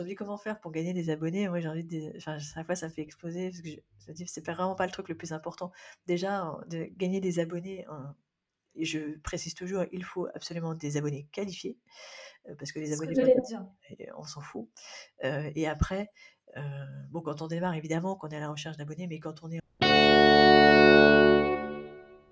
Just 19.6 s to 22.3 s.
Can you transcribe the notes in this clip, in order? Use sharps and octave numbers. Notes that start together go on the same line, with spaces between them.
D2 F#4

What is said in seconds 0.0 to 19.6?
me dit comment faire pour gagner des abonnés, moi j'ai envie de, enfin à chaque fois ça me fait exploser parce que je, me dis c'est vraiment pas le truc le plus important. Déjà de gagner des abonnés, et je précise toujours, il faut absolument des abonnés qualifiés euh, parce que les abonnés, on s'en fout. Euh, et après, euh, bon, quand on démarre, évidemment qu'on est à la recherche d'abonnés, mais quand on est